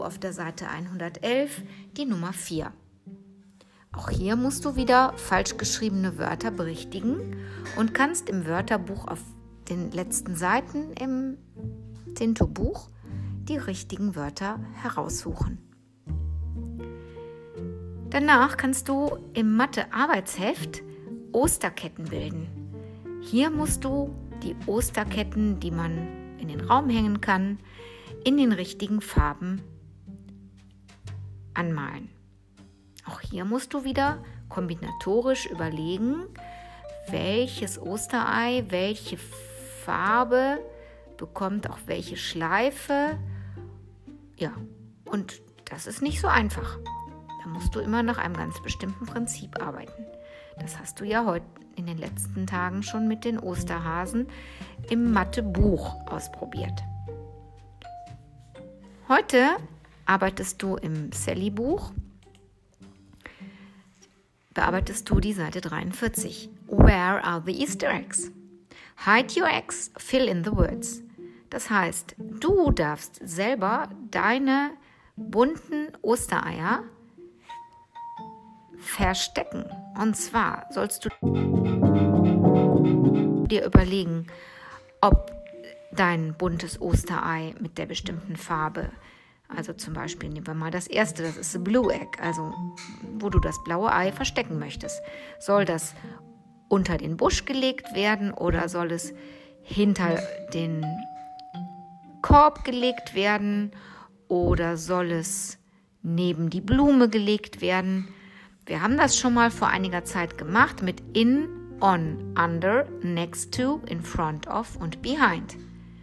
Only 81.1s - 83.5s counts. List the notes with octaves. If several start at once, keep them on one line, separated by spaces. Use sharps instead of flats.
F#2 C#3 F#3 A#3
A2 F#3 A#3
G2 D#3 G#3
G#2 F3 G#3
D3 F#3 B3
C3 D#3 F#3
D#3 G#3 C#4 F#4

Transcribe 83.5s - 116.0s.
dir überlegen, ob dein buntes Osterei mit der bestimmten Farbe, also zum Beispiel nehmen wir mal das erste, das ist Blue Egg, also wo du das blaue Ei verstecken möchtest. Soll das unter den Busch gelegt werden oder soll es hinter den Korb gelegt werden oder soll es neben die Blume gelegt werden? Wir haben das schon mal vor einiger Zeit gemacht mit in, on, under, next to, in front of und behind.